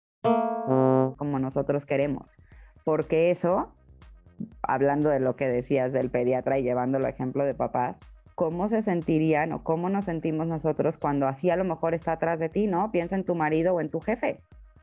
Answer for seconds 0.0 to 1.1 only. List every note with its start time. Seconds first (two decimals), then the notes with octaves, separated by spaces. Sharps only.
0.24 A3 A#3
0.68 C3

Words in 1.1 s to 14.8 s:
como nosotros queremos. Porque eso, hablando de lo que decías del pediatra y llevándolo a ejemplo de papás, cómo se sentirían o cómo nos sentimos nosotros cuando así a lo mejor está atrás de ti, ¿no? Piensa en tu marido o en tu jefe,